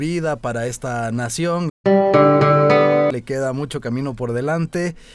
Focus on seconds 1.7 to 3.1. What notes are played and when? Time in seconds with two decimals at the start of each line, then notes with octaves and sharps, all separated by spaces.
1.86 G3
2.14 D3
2.41 D3
2.70 B3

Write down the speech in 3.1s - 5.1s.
Le queda mucho camino por delante